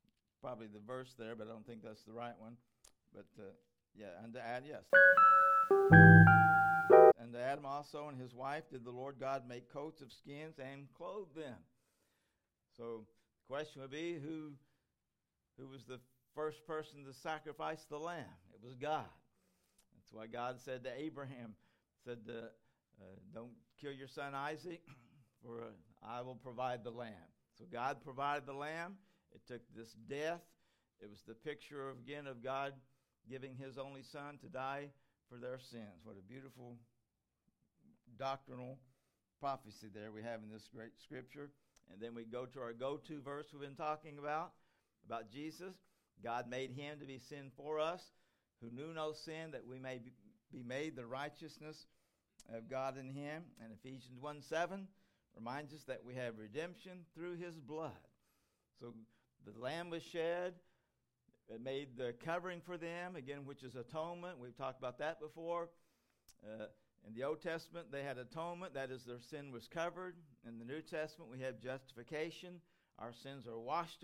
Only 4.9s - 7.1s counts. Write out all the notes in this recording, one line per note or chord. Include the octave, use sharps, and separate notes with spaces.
C#5 F#6 G#6
E6
G4
G1 G#2 E3 G5 G6 G#6
G5 F6
F#4 G4 A4 B4 D#5 G5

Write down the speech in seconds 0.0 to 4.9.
probably the verse there, but I don't think that's the right one. But uh, yeah, and to yes,